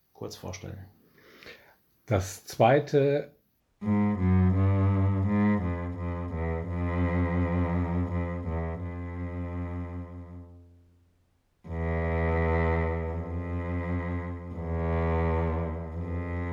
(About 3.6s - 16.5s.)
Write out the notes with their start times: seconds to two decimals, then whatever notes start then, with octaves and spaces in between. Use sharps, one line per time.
3.84 G#2
4.19 F#2
4.55 G2
5.27 G#2
5.62 F2
5.98 F2
6.34 E2
6.69 F2
8.13 F2
8.48 E2
8.83 F2
11.69 E2
13.11 F2
14.54 E2
15.96 F2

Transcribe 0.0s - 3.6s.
kurz vorstellen. Das zweite